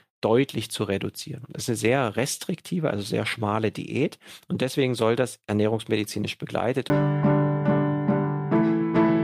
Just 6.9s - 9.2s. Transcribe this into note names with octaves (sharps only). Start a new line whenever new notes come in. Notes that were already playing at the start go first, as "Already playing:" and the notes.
Already playing: D3 G3 D4
D3 G3 D4
D3 G3 D4
D3 G3 D4
E3 A3 E4
E3 A3 E4